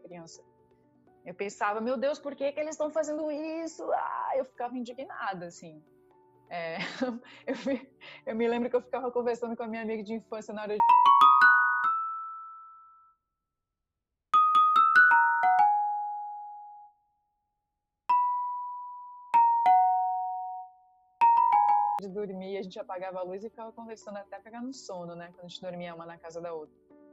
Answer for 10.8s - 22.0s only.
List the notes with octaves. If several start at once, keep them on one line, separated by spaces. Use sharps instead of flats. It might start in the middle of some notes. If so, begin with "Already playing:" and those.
Already playing: A#5
B5
C#6
D#6
F#6
E6
D#6
D#6
E6
F#6
A#5
F#5
G#5
B5
A#5
F#5
A#5
B5
G#5
G#5